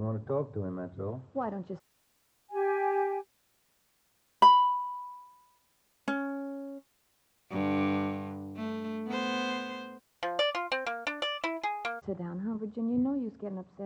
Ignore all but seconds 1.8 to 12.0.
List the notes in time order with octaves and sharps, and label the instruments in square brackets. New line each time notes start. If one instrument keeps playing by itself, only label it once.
[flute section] G4 G#5
[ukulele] B5
C#4
[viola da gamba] G2 D3
A3
B3 C5
[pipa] F3
D5
F4
C4
A#3
D4
D5
E4
G#4
A#3